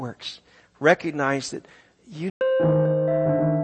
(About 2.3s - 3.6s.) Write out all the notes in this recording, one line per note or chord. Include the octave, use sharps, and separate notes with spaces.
C5
E3
D#3 C5
C5
E5
D3 D4
D#3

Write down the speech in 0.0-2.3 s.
works. Recognize that you